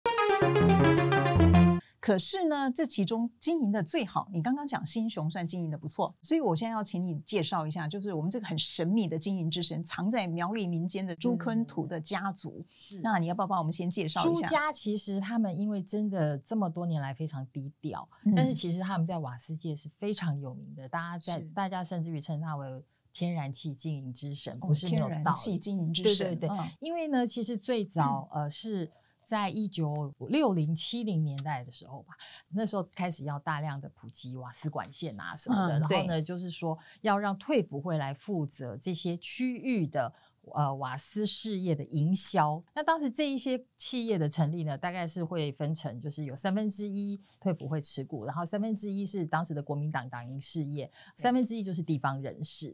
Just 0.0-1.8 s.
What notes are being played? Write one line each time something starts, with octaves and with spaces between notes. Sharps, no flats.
A#4
G#4
G4
C#3 F4
G#4
F2
G4
C#3 E4
C#3 F4
G4
C#3
F4
F2 E4
F3 F4